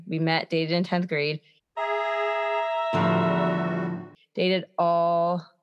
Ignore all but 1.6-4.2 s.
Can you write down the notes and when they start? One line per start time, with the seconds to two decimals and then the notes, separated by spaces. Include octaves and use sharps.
1.77 G#4 E5 A#5
2.93 E2 A2 D3 F3 G3 F#4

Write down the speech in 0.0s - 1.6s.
We met, dated in 10th grade,